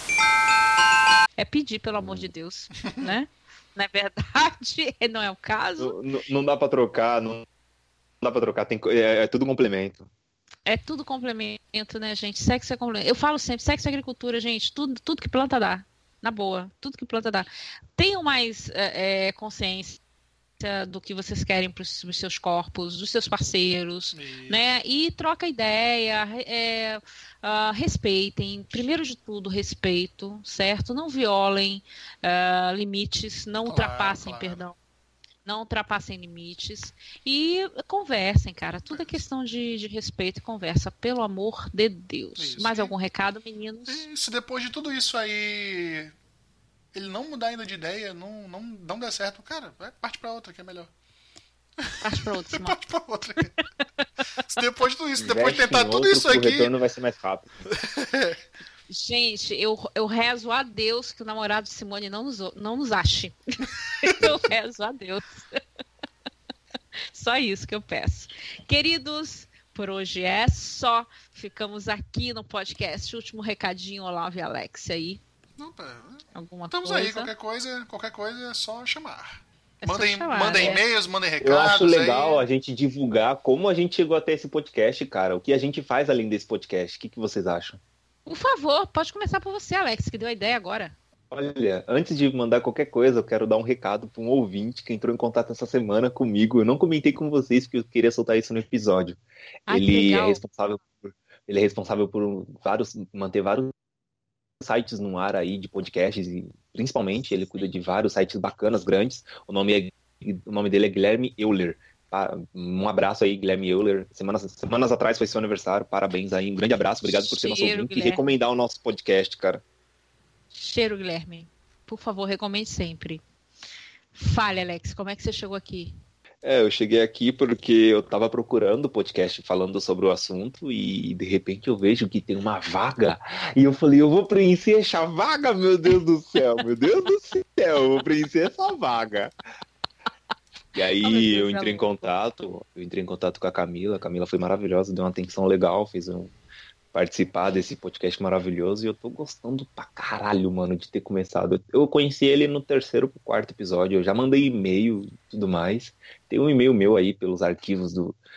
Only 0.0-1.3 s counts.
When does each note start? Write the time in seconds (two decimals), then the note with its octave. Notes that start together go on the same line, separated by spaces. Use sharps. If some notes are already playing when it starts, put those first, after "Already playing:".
0.09 D7
0.18 A5 E6 G6 C7
0.48 A5 E6 G6 E7
0.77 A5 C6 G6 F7
0.92 E7
1.07 A5 C6 G6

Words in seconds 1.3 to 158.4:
É pedir, pelo amor de Deus, né? Não é verdade? Não é o caso? Não, não- dá pra trocar, não, dá pra trocar, tem, é, é tudo complemento. É tudo complemento, né, gente? Sexo é complemento. Eu falo sempre, sexo é agricultura, gente. Tudo, tudo que planta dá. Na boa. Tudo que planta dá. Tenham mais é, é, consciência do que vocês querem para os seus corpos, dos seus parceiros, E- né? E troca ideia, é, ah, respeitem, primeiro de tudo, respeito, certo? Não violem ah, limites, não Claro, ultrapassem, claro. perdão. Não ultrapassem limites e conversem, cara. Tudo é questão de, de respeito e conversa, pelo amor de Deus. Isso. Mais algum recado, meninos? E se depois de tudo isso aí ele não mudar ainda de ideia, não, não, não der certo, cara, vai, parte pra outra que é melhor. Parte para outro, Simão. Parte pra outra. se depois de tudo isso, depois de tentar tudo isso que O aqui. retorno vai ser mais rápido. Gente, eu, eu rezo a Deus que o namorado de Simone não nos, não nos ache. eu rezo a Deus. Só isso que eu peço. Queridos, por hoje é só. Ficamos aqui no podcast. Último recadinho, Olavo e Alex aí. Não, pera, Alguma Estamos coisa? aí, qualquer coisa, qualquer coisa é só chamar. É mandem chamar, mandem é. e-mails, mandem Eu recados. acho legal aí. a gente divulgar como a gente chegou até esse podcast, cara. O que a gente faz além desse podcast. O que, que vocês acham? Por favor, pode começar por você, Alex, que deu a ideia agora. Olha, antes de mandar qualquer coisa, eu quero dar um recado para um ouvinte que entrou em contato essa semana comigo. Eu não comentei com vocês porque eu queria soltar isso no episódio. Ai, ele é responsável por, ele é responsável por vários manter vários sites no ar aí de podcasts e principalmente ele cuida de vários sites bacanas, grandes. O nome é o nome dele é Guilherme Euler. Ah, Um abraço aí, Guilherme Euler. Semanas, semanas atrás foi seu aniversário. Parabéns aí. Um grande abraço. Obrigado por ser nosso ouvinte e recomendar o nosso podcast, cara. Cheiro, Guilherme. Por favor, recomende sempre. Fale, Alex, como é que você chegou aqui? É, eu cheguei aqui porque eu tava procurando podcast falando sobre o assunto e de repente eu vejo que tem uma vaga e eu falei, eu vou preencher essa vaga, meu Deus do céu, meu Deus do céu, eu vou preencher essa vaga. E aí eu entrei em contato, eu entrei em contato com a Camila, a Camila foi maravilhosa, deu uma atenção legal, fez um participar desse podcast maravilhoso e eu tô gostando pra caralho, mano, de ter começado. Eu conheci ele no terceiro pro quarto episódio, eu já mandei e-mail e tudo mais. Tem um e-mail meu aí pelos arquivos do,